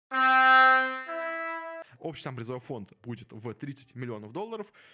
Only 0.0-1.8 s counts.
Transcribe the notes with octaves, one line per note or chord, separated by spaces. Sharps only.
C4
E4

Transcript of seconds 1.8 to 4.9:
Общий там призовой фонд будет в 30 миллионов долларов.